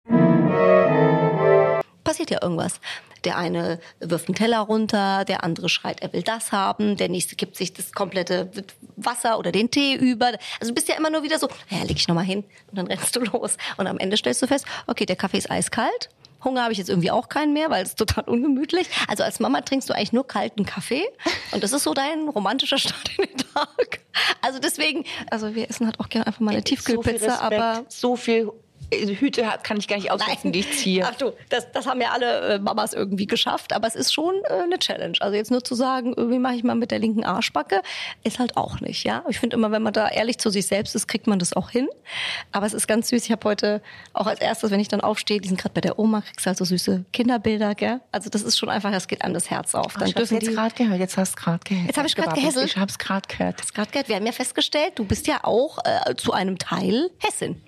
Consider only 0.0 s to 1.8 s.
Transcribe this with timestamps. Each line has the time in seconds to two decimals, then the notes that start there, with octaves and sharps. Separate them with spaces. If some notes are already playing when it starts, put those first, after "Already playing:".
0.11 D3 D#3 F3 A#3 B3 E4
0.50 F#3 F#4 A#4 C#5 D#5 E5
0.91 D#3 E3 C4 A4
1.37 G4 A4 C5 D5 E5